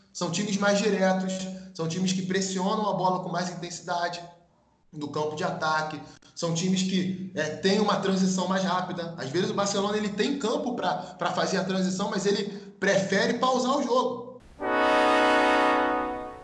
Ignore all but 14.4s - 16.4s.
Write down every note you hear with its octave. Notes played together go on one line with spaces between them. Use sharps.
B3 C#4 D#4 F#4 A4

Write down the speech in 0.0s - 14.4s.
São times mais diretos, são times que pressionam a bola com mais intensidade, do campo de ataque. São times que é, têm uma transição mais rápida. Às vezes o Barcelona ele tem campo para fazer a transição, mas ele prefere pausar o jogo.